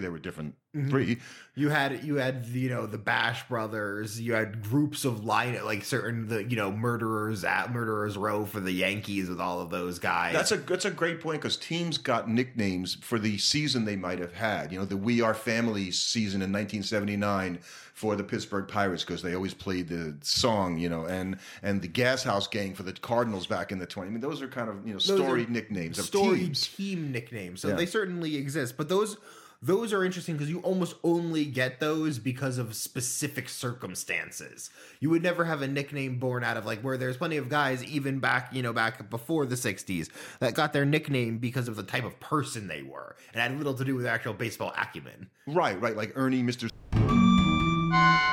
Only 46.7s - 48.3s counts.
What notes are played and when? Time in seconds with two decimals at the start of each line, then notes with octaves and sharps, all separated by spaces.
46.92 C#2 A2
47.09 F#3 A#3 D6
47.38 D#2
47.60 E3
47.93 F#5 C6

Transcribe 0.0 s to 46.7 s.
They were different Mm-hmm. three. you had you had you know the bash brothers you had groups of line like certain the you know murderers at murderers row for the yankees with all of those guys That's a that's a great point because teams got nicknames for the season they might have had. You know, the We Are Family season in 1979 for the Pittsburgh Pirates because they always played the song. You know, and and the Gas House Gang for the Cardinals back in the 20. I mean, those are kind of you know storied nicknames of storied team nicknames. So Yeah. they certainly exist, but those those are interesting because you almost only get those because of specific circumstances. You would never have a nickname born out of like where there's plenty of guys even back, you know, back before the 60s that got their nickname because of the type of person they were and had little to do with their actual baseball acumen. Right, right, like Ernie, Mr.